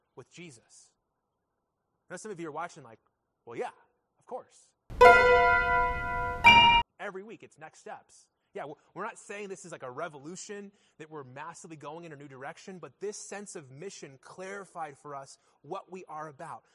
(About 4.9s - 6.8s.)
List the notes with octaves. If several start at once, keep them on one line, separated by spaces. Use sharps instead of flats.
B4 F5
A#5 D7 F7